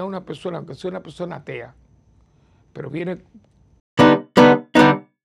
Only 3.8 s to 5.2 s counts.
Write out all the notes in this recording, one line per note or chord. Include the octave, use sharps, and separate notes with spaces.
D3 G3 B3 D#4
D3 G3 B3 D#4
D3 G3 B3 D#4